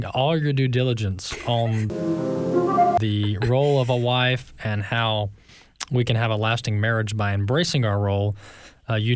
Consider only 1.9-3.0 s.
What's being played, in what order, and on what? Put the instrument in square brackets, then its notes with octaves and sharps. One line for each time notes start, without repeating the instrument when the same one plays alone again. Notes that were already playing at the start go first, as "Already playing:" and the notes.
Already playing: [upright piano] F2 C3 E3 G#3
E3
C3
F2
[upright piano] C#4 [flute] F4
[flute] G4
[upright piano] G#3
[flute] F5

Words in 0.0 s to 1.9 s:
all your due diligence on